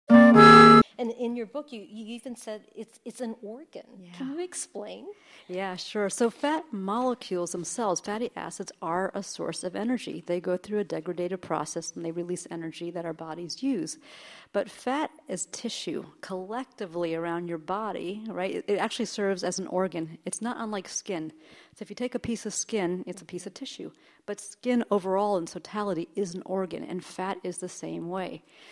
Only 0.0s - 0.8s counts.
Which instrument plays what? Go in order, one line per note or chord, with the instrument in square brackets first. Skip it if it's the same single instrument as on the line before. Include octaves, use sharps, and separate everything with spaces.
[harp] A#3 C4 [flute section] D5
[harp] D#3 [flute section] G4 G#4 E6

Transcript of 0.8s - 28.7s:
And in your book, you, you even said it's it's an organ. Yeah. Can you explain? Yeah, sure. So fat molecules themselves, fatty acids, are a source of energy. They go through a degradative process and they release energy that our bodies use. But fat is tissue collectively around your body, right? It actually serves as an organ. It's not unlike skin. So if you take a piece of skin, it's a piece of tissue. But skin overall in totality is an organ, and fat is the same way.